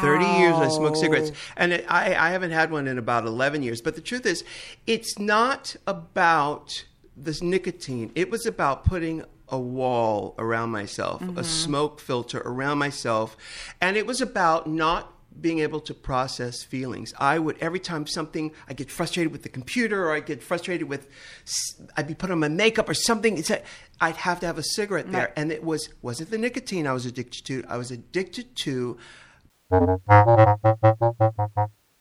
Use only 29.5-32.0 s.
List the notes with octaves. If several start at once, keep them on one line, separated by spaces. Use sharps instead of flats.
F#2
F2
F#2
G#2
A#2
A2
G#2
A2
A2
A#2
A2
G#2
G#2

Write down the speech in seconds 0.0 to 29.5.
30 years I smoked cigarettes. And it, I, I haven't had one in about 11 years. But the truth is, it's not about this nicotine. It was about putting a wall around myself, Mm-hmm. a smoke filter around myself. And it was about not being able to process feelings. I would every time something I get frustrated with the computer or I get frustrated with I'd be putting on my makeup or something it's a, I'd have to have a cigarette there Right. and it was wasn't the nicotine I was addicted to I was addicted to